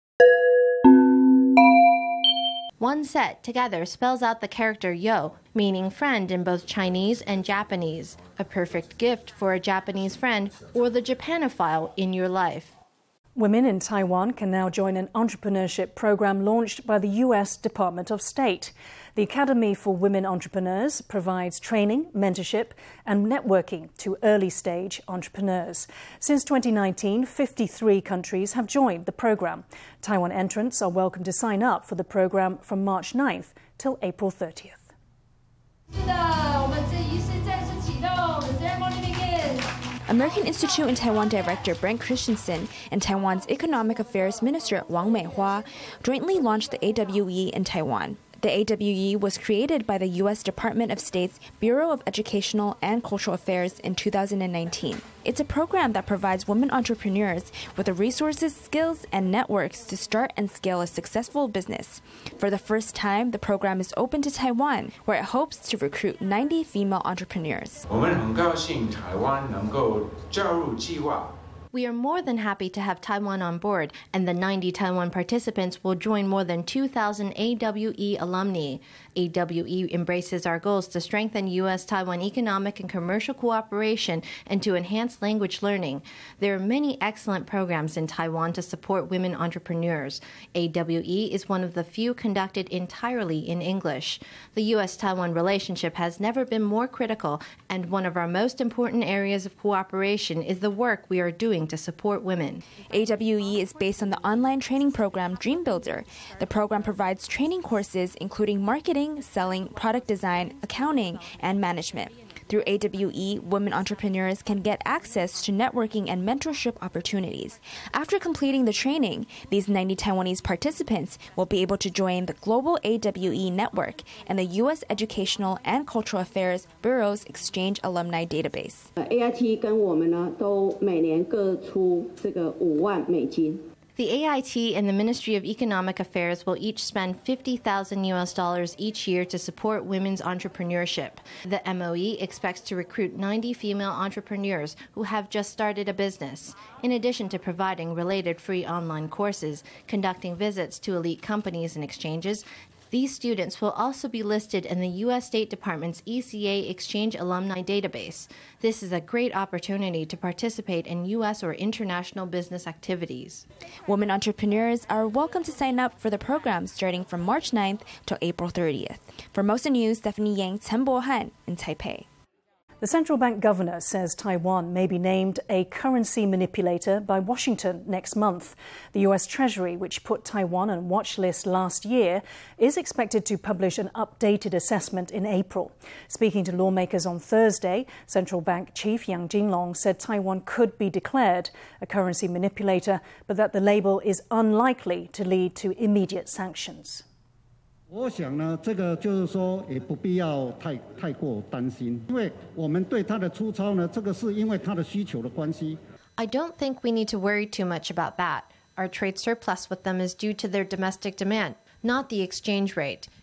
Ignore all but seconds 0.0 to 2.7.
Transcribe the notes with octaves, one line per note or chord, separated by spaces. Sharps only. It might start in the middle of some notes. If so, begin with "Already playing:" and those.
B4
C4
F5
G7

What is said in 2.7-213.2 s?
One set together spells out the character Yo, meaning friend in both Chinese and Japanese, a perfect gift for a Japanese friend or the Japanophile in your life. Women in Taiwan can now join an entrepreneurship program launched by the U.S. Department of State. The Academy for Women Entrepreneurs provides training, mentorship, and networking to early stage entrepreneurs. Since 2019, 53 countries have joined the program. Taiwan entrants are welcome to sign up for the program from March 9th till April 30th. American Institute in Taiwan Director Brent Christensen and Taiwan's Economic Affairs Minister Wang Meihua jointly launched the AWE in Taiwan. The AWE was created by the U.S. Department of State's Bureau of Educational and Cultural Affairs in 2019. It's a program that provides women entrepreneurs with the resources, skills, and networks to start and scale a successful business. For the first time, the program is open to Taiwan, where it hopes to recruit 90 female entrepreneurs. 我们很高兴台湾能够加入计划。We are more than happy to have Taiwan on board, and the 90 Taiwan participants will join more than 2,000 AWE alumni. AWE embraces our goals to strengthen U.S. Taiwan economic and commercial cooperation and to enhance language learning. There are many excellent programs in Taiwan to support women entrepreneurs. AWE is one of the few conducted entirely in English. The U.S. Taiwan relationship has never been more critical, and one of our most important areas of cooperation is the work we are doing to support women. AWE is based on the online training program Dream Builder. The program provides training courses including marketing, selling, product design, accounting, and management. Through AWE, women entrepreneurs can get access to networking and mentorship opportunities. After completing the training, these 90 Taiwanese participants will be able to join the Global AWE Network and the U.S. Educational and Cultural Affairs Bureau's Exchange Alumni Database. AIT 跟我们呢都每年各出这个五万美金。the AIT and the Ministry of Economic Affairs will each spend 50,000 US dollars each year to support women's entrepreneurship. The MOE expects to recruit 90 female entrepreneurs who have just started a business, in addition to providing related free online courses, conducting visits to elite companies and exchanges, these students will also be listed in the U.S. State Department's ECA Exchange Alumni Database. This is a great opportunity to participate in U.S. or international business activities. Women entrepreneurs are welcome to sign up for the program starting from March 9th to April 30th. For Mosa News, Stephanie Yang, Chen Bohan in Taipei. The central bank governor says Taiwan may be named a currency manipulator by Washington next month. The US Treasury, which put Taiwan on watch list last year, is expected to publish an updated assessment in April. Speaking to lawmakers on Thursday, central bank chief Yang Jinlong said Taiwan could be declared a currency manipulator, but that the label is unlikely to lead to immediate sanctions. 我想呢，这个就是说也不必要太太过担心，因为我们对它的粗糙呢，这个是因为它的需求的关系。I don't think we need to worry too much about that. Our trade surplus with them is due to their domestic demand, not the exchange rate.